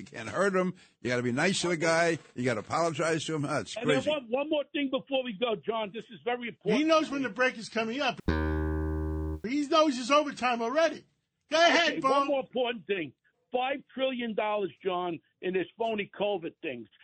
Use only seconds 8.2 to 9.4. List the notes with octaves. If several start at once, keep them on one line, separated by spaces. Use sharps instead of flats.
D#2